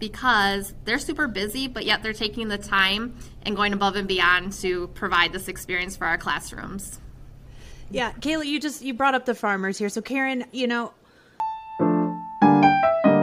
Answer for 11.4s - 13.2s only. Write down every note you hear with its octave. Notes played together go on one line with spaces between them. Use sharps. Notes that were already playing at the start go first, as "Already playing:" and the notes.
Already playing: A5
F3 A3 D4
D3 G3 A#3 D4 G#5
G5
E5
D3 G3 A#3 D#5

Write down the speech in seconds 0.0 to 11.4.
because they're super busy, but yet they're taking the time and going above and beyond to provide this experience for our classrooms. Yeah, Kayla, you just you brought up the farmers here. So Karen, you know,